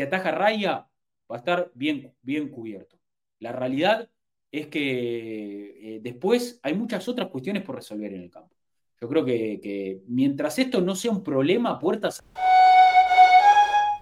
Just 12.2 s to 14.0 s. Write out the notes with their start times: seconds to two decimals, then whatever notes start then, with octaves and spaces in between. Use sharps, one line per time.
12.40 F#5
13.09 F#5
13.43 G#5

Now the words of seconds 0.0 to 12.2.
ataja Raya, va a estar bien, bien cubierto. La realidad es que eh, después hay muchas otras cuestiones por resolver en el campo. Yo creo que, mientras esto no sea un problema puertas